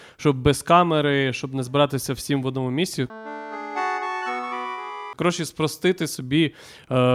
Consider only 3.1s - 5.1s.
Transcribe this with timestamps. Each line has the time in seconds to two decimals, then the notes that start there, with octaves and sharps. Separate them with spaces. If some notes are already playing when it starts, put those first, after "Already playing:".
Already playing: A3
3.25 D4
3.51 G#4
3.75 F#4 F#5 A5
4.01 F#4 A5 C#6
4.22 F#6
4.26 B3 C#6 E6
4.43 C#6
4.51 F#4 B5 D6
4.77 G#4